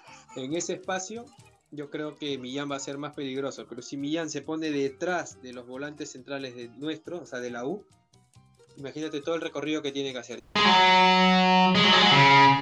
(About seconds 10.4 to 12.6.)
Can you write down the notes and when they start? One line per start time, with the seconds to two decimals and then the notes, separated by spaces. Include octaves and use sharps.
10.56 G#3
10.65 F#3
11.75 G#3
11.84 F#3
11.93 G#3
12.02 F#3
12.11 C#3